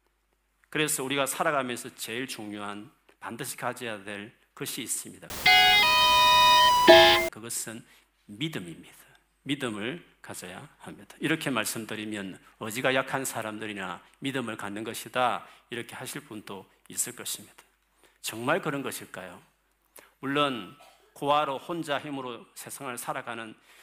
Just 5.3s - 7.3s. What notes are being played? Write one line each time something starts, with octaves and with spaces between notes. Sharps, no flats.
G#4 F#5
D#5 B5
F4 A4 C5 E5 G#5